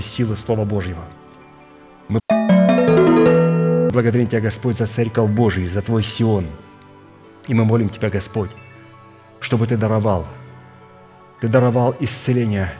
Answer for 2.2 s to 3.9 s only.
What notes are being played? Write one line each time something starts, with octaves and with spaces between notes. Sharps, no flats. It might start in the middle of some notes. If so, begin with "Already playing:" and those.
A3 E5
F#3 D5
B3 E5
B4
E3 A4
F#4
B3 E4
A4
E3 B4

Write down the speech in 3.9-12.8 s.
благодарим Тебя, Господь, за Церковь Божию, за Твой Сион. И мы молим Тебя, Господь, чтобы Ты даровал, Ты даровал исцеление